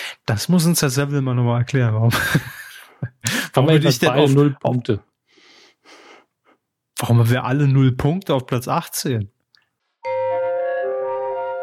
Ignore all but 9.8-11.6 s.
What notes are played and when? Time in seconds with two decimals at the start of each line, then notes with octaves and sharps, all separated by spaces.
10.04 C5 A#5
10.30 F5
10.55 C#5
10.80 G4
11.04 A#5
11.30 F5